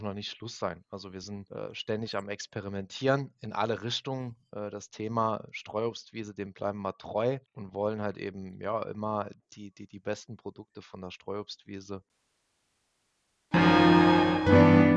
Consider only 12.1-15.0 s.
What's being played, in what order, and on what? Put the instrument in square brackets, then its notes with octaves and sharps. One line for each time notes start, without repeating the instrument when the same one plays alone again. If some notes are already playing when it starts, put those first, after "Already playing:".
[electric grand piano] G#1 F#2 [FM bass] F3 [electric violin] D#4 G#5
[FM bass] G2 [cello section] E3 B3 D4 [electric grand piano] B4